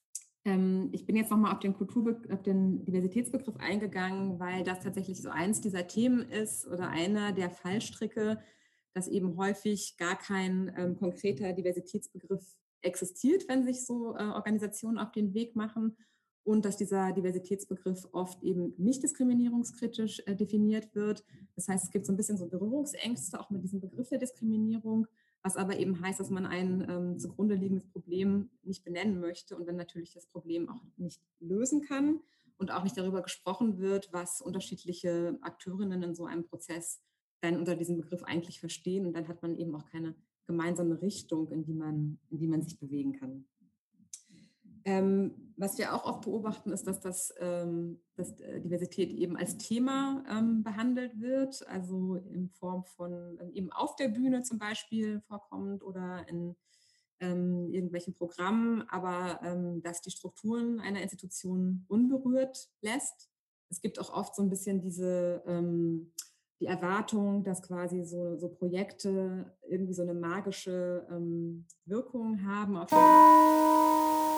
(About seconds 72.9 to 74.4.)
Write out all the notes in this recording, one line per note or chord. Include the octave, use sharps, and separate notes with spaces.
D#4 B4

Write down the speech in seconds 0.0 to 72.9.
Ähm, ich bin jetzt nochmal auf den auf den Diversitätsbegriff eingegangen, weil das tatsächlich so eins dieser Themen ist oder einer der Fallstricke, dass eben häufig gar kein konkreter Diversitätsbegriff existiert, wenn sich so äh, Organisationen auf den Weg machen und dass dieser Diversitätsbegriff oft eben nicht diskriminierungskritisch äh, definiert wird. Das heißt, es gibt so ein bisschen so Berührungsängste auch mit diesem Begriff der Diskriminierung, was aber eben heißt, dass man ein ähm, zugrunde liegendes Problem nicht benennen möchte und dann natürlich das Problem auch nicht lösen kann und auch nicht darüber gesprochen wird, was unterschiedliche Akteurinnen in so einem Prozess dann unter diesem Begriff eigentlich verstehen. Und dann hat man eben auch keine gemeinsame Richtung, in die man, in die man sich bewegen kann. Ähm, was wir auch oft beobachten, ist, dass, das, ähm, dass äh, Diversität eben als Thema ähm, behandelt wird, also in Form von ähm, eben auf der Bühne zum Beispiel vorkommt oder in ähm, irgendwelchen Programmen, aber ähm, dass die Strukturen einer Institution unberührt lässt. Es gibt auch oft so ein bisschen diese die Erwartung, dass quasi so, so Projekte irgendwie so eine magische ähm, Wirkung haben auf